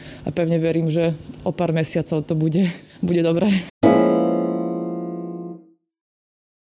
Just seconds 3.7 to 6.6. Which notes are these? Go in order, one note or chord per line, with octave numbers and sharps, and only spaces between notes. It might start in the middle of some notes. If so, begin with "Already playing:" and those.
F3 G#3 A#3 B3 C#4 E4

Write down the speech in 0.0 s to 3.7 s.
a pevne verím, že o pár mesiacov to bude, bude dobré.